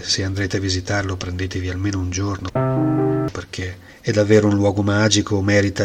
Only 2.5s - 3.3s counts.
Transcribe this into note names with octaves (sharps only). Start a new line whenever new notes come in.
C3
D#3
G4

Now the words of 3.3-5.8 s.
perché è davvero un luogo magico, merita